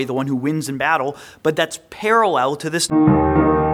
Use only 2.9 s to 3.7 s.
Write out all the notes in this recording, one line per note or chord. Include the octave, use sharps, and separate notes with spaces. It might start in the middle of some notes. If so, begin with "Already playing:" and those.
Already playing: D#3 A#3 D#4
D#2
D#3 A#3 D#4